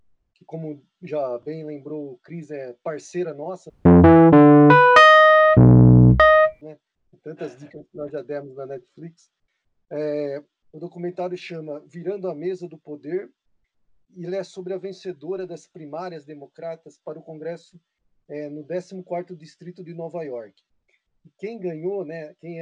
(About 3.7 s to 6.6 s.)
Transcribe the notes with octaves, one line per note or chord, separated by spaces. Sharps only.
F2
E3
D3
B4
D#5
B1
D#5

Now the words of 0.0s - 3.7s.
que, como já bem lembrou o Cris, é parceira nossa,